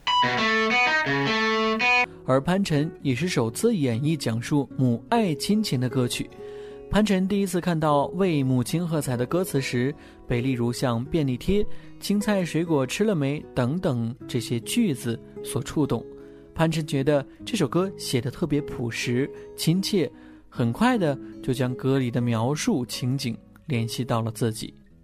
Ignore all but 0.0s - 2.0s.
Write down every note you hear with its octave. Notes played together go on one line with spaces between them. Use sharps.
B5
B2
A3
B3
D#4
C#3
A3
B3